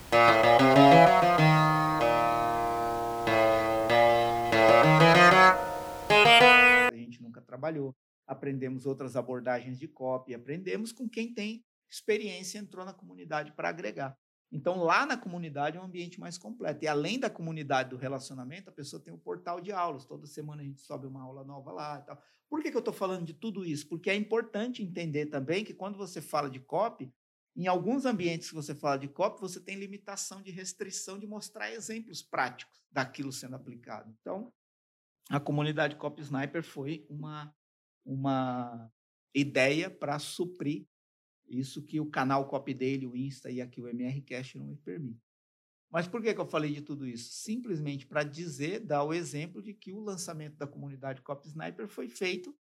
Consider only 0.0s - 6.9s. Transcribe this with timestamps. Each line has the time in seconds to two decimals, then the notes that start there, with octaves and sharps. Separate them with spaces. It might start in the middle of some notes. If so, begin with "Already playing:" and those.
0.12 A#2
0.28 A2
0.43 A#2
0.59 C3
0.76 C#3
0.91 E3
1.06 F#3
1.22 F3
1.38 D#3
2.01 A#2
3.27 A2
3.90 A#2
4.52 A2
4.69 A#2
4.83 D#3
5.00 E3
5.15 F3
5.31 F#3
6.10 G#3
6.25 A#3
6.40 B3